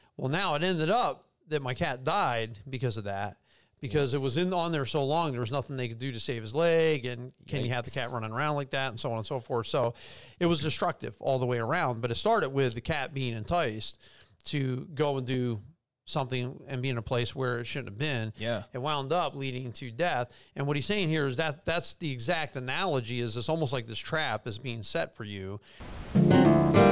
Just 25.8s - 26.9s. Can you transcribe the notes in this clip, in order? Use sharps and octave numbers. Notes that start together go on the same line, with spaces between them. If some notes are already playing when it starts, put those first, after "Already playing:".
D3 F3 G#3
F#3 C4
D2 E4
D3 G3 A#3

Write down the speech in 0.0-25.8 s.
Well, now it ended up that my cat died because of that. Because it was in on there so long, there was nothing they could do to save his leg, and can you have the cat running around like that, and so on and so forth. So, it was destructive all the way around. But it started with the cat being enticed to go and do something and be in a place where it shouldn't have been. Yeah. It wound up leading to death. And what he's saying here is that that's the exact analogy is it's almost like this trap is being set for you.